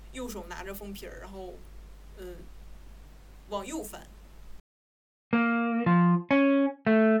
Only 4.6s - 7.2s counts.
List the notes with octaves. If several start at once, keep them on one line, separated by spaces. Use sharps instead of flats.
A#3
F3
C#4
A3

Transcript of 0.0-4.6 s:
右手拿着封皮儿，然后嗯往右翻